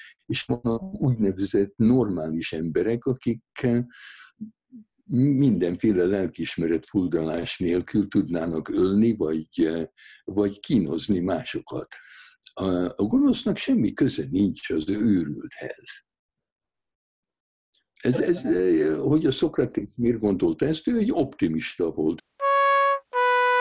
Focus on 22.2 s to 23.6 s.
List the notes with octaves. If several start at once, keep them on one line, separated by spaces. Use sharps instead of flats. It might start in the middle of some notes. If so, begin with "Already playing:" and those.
C#5
B4